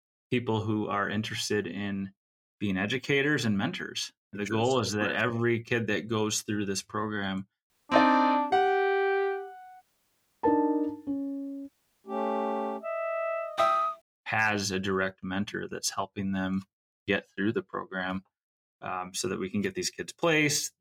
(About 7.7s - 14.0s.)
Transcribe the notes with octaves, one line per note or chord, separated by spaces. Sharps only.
C4 D4 D#4 D5
G4 F#5
D4 D#4 A#4 A5
C#4
A3 C#4 G4
D#5 E5
E5 G5 D#6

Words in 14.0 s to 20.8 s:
has a direct mentor that's helping them get through the program um, so that we can get these kids placed.